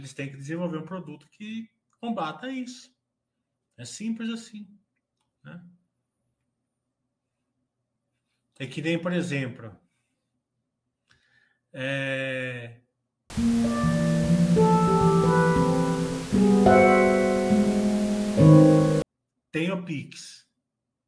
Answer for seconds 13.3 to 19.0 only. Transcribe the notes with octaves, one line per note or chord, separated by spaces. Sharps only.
A#3
D5
E3
F3
A4
G4
E3
B4
C4
G3 B3 G#4
F#4 C5 E5 F#5
G#3
D#3 C4 B4 C#5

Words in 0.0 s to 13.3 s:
Eles têm que desenvolver um produto que combata isso. É simples assim. Né? É que nem, por exemplo, é,